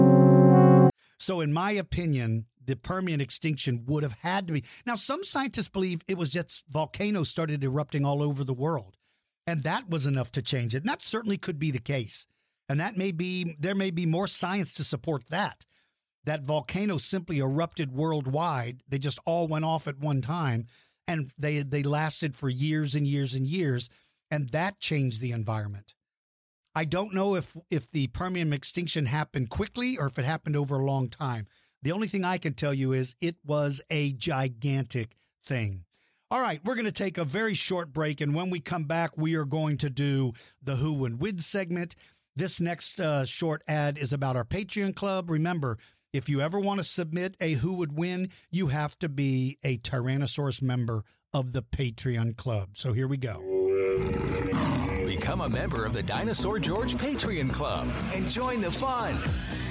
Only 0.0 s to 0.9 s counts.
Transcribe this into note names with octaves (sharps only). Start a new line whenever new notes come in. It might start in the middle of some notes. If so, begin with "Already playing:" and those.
Already playing: C#3 F#3 C4
F#4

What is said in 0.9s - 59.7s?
So, in my opinion, the Permian extinction would have had to be. Now, some scientists believe it was just volcanoes started erupting all over the world, and that was enough to change it. And that certainly could be the case. And that may be, there may be more science to support that. That volcano simply erupted worldwide. They just all went off at one time and they, they lasted for years and years and years. And that changed the environment. I don't know if, if the Permian extinction happened quickly or if it happened over a long time. The only thing I can tell you is it was a gigantic thing. All right, we're going to take a very short break. And when we come back, we are going to do the Who Would Win segment. This next uh, short ad is about our Patreon club. Remember, if you ever want to submit a who would win, you have to be a Tyrannosaurus member of the Patreon club. So here we go. Become a member of the Dinosaur George Patreon Club and join the fun.